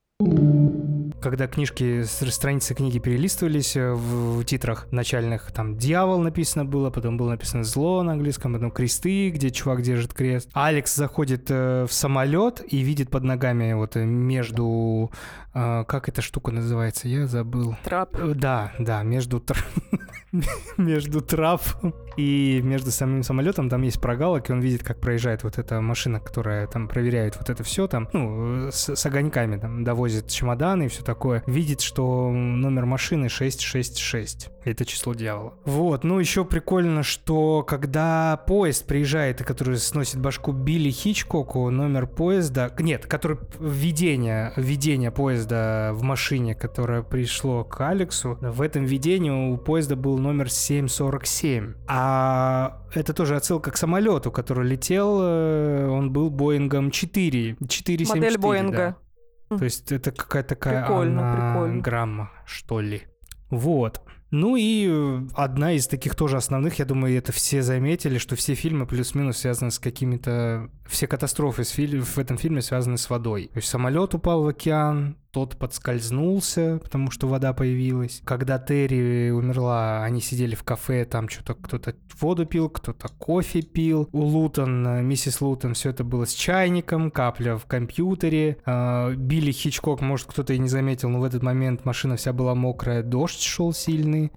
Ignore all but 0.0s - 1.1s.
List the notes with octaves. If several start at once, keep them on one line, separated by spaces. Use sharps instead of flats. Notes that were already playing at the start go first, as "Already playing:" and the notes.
G#3
F3
D#3
D3